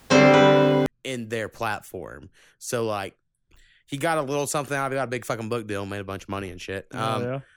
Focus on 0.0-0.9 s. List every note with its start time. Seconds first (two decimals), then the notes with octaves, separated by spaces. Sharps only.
0.10 D3 G3 C4 C5
0.34 B4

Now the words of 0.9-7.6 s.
in their platform. So like he got a little something out of it, got a big fucking book deal, made a bunch of money and shit. Um, oh, yeah.